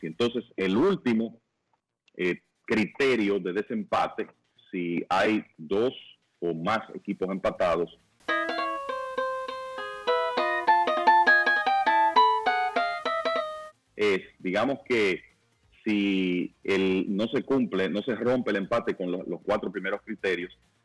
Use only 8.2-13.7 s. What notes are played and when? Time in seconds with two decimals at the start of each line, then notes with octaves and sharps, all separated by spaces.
8.28 E4 D#5
8.49 F5
8.58 C#5
8.89 C5
9.18 C5
9.48 C5
9.78 G#4
10.07 B4 E5
10.37 F4 D#5
10.67 F4 A5
10.87 D#5
10.97 F4
11.07 A5
11.26 D#5 G#5
11.46 G#5
11.56 D#5
11.66 G5
11.86 E4 A5
12.16 A4 B5
12.46 G#4 F#5
12.76 D#5 F5
13.05 D#5 E5
13.25 E5
13.36 D#5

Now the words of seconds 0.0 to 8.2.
Y entonces el último eh, criterio de desempate, si hay dos o más equipos empatados,